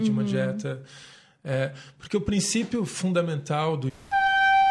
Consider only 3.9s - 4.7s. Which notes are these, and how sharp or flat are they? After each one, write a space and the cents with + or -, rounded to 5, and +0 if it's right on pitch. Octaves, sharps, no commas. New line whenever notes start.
G5 -15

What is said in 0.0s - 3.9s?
de uma uhum. dieta é, porque o princípio fundamental do